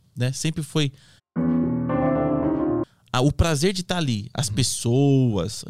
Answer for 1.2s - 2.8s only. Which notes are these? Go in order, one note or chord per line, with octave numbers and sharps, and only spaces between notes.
E2 B3 C#4
B2
D#2 C4 D4
D4 E4
D3 D4 E4
D4 E4
C2 C#4 D#4
D#4 F4
A#2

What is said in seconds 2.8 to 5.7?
a- o prazer de estar ali, as pessoas.